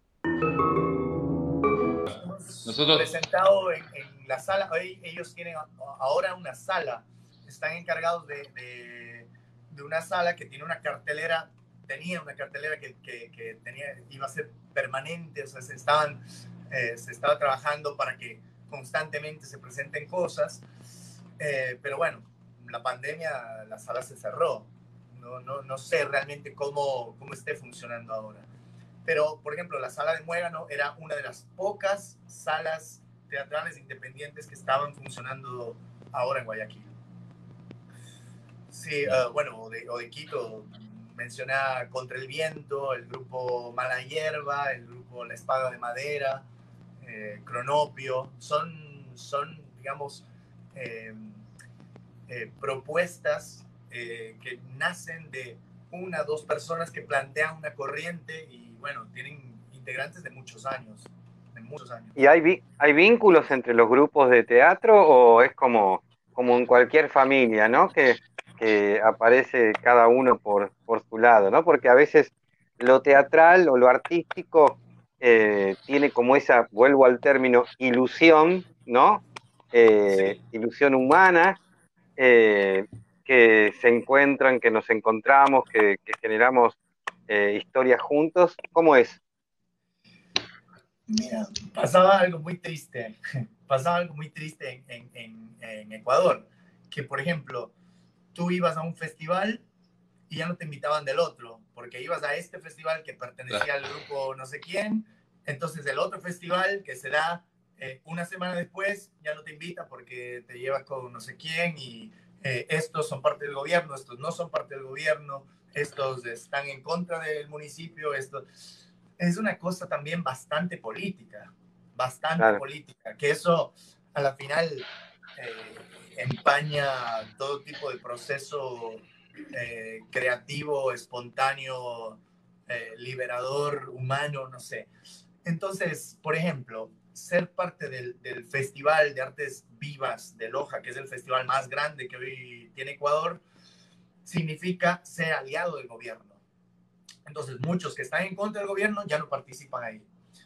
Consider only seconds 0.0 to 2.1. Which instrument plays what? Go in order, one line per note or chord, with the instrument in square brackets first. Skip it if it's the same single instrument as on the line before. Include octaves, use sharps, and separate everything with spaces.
[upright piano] E2 [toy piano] E4
[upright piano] C#3 E3 [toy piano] A#4
[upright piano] E2 [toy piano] G4
[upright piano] C#3 E3 [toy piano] G4
[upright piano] E2
C#3 E3
E2
C#3 E3
[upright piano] G#3 [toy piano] G#4
[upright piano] B3 E4